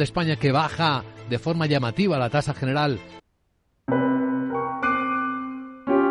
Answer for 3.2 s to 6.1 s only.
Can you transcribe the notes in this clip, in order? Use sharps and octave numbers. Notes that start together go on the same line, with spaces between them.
C3 B4
A#4 G5 C#6
C4 D6 F#6 C7 D#7
C#4 F4 G4